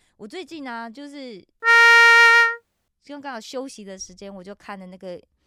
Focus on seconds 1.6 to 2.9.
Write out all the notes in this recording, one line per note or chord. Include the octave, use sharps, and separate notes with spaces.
A#4